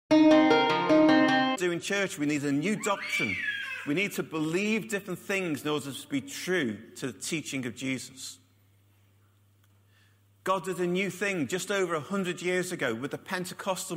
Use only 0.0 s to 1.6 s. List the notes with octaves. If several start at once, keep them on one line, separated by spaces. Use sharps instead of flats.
D#4
C4
A#4
F3
D#4
C4
C4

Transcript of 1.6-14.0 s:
doing church. We need a new doctrine. We need to believe different things in order to be true to the teaching of Jesus. God did a new thing just over 100 years ago with the Pentecostal